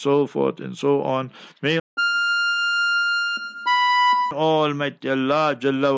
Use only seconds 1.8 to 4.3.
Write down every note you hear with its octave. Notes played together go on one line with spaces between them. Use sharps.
F6
B5